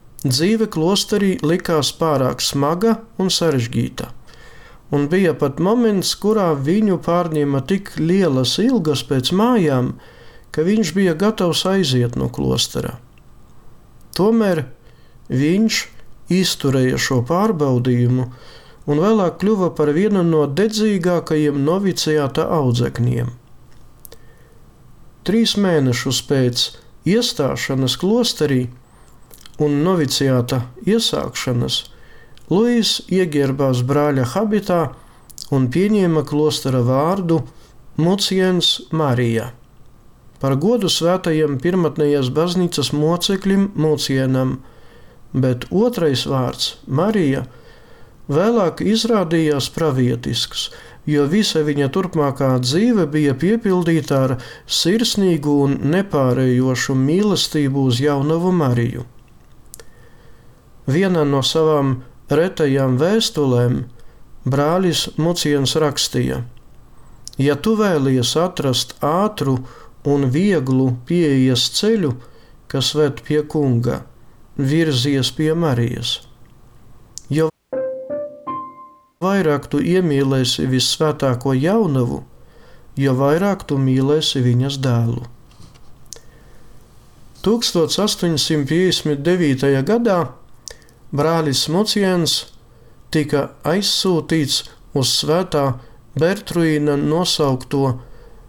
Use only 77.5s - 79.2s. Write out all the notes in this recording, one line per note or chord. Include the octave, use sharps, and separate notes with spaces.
C5
D5
C6